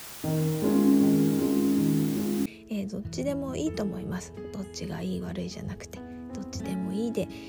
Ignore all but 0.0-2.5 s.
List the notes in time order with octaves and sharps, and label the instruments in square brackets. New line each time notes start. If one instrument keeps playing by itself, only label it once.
[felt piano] D#3
G#3 C#4 F4
D#3
G#3 C#4 F4
D#3
G#3 C#4 F4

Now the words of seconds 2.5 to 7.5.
えー、どっちでもいいと思います。どっちがいい悪いじゃなくてどっちでもいいで、